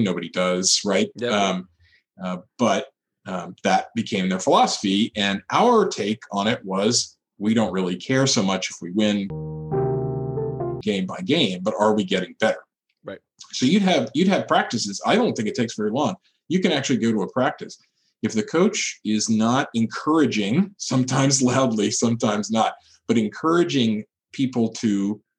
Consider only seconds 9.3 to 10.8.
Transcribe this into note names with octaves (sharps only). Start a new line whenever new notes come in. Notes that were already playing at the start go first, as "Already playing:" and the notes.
Already playing: D#2 D#3
D2 C3 D#3 G4
A4
F4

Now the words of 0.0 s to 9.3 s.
Nobody does right? Yep. um, uh, but um, that became their philosophy. And our take on it was we don't really care so much if we win